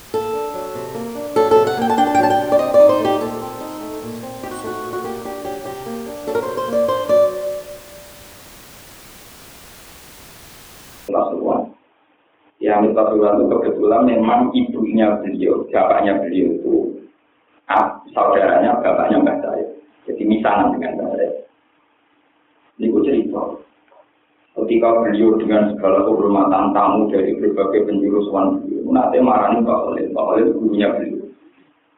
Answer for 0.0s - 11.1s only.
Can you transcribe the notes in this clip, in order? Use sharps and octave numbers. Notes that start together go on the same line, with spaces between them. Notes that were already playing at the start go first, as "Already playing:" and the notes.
A#3 A4
D4
F#3
C3
A#3
D4
F#3 A4
C3 A4
F#5
A#3 G5
A5
D4 G5
A5
G5
F#3 A5
G5
C3
D5
C4 D#5
D5
D#4
C5
A3
G4
A#2 A4
C4
D#4
A3
A#2
C4
D#4 G4
F#4
A3 F#4
A#2
F#4
A#3 G4
D4 G4
F#3 G4
C3 G4
A#3
D4
F#3 A4
A#4
C3 C5
C5
A#3
D5
D4 C5
F#3 D5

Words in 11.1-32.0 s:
Pasuruan kiai Hamid Pasuruan itu kebetulan memang ibunya beliau bapaknya beliau itu ah, saudaranya bapaknya mbak saya jadi misalnya dengan saya ini gue cerita ketika beliau dengan segala kehormatan tamu dari berbagai penjuru suan beliau, nanti marani Pak Khalil, Pak Khalil gurunya beliau.